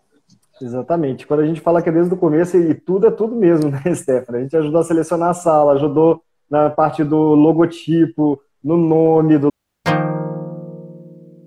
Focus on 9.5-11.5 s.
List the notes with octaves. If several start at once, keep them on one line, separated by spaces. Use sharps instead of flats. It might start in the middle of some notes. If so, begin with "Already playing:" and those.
D#3 F3 A#3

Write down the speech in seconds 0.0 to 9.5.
Exatamente. Quando a gente fala que é desde o começo, e tudo é tudo mesmo, né, Stephanie? A gente ajudou a selecionar a sala, ajudou na parte do logotipo, no nome do